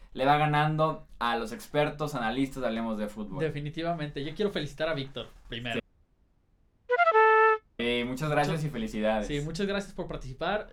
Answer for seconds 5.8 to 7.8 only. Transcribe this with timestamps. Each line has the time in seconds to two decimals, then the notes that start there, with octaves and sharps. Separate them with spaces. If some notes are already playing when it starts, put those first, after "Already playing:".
6.90 B4
6.97 F5
7.05 E5
7.13 A4